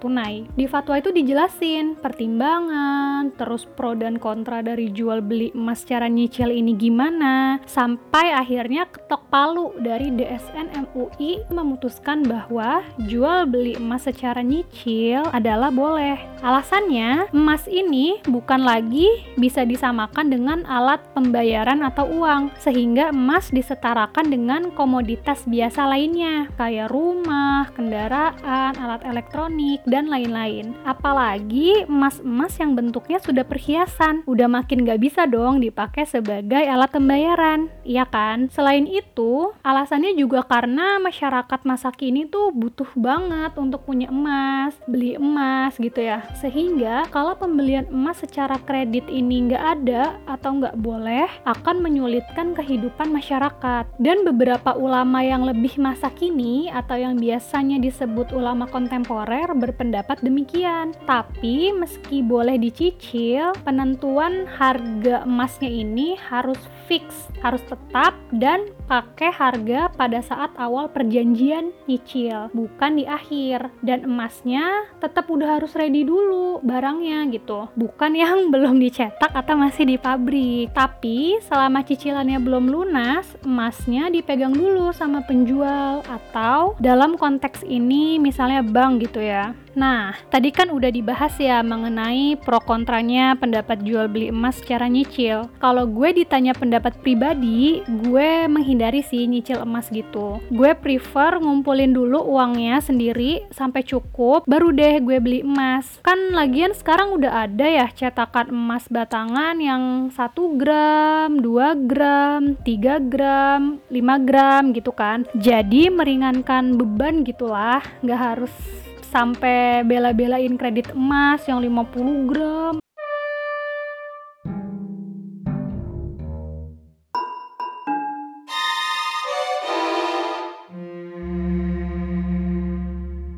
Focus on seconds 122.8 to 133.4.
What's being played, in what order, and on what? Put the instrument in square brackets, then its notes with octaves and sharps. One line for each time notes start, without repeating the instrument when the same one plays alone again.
[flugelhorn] D5
[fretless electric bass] E3 G3 G#3
D3 G3 A3 B3
D1 G1 C#2
D#2
[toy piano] B5
B5
D4
[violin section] A#5 C6 D#6 A6 A#6
C5 D5 F#5
E4 F4 G4 A4 B4 D#5
[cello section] F3
[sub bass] C#2
C#2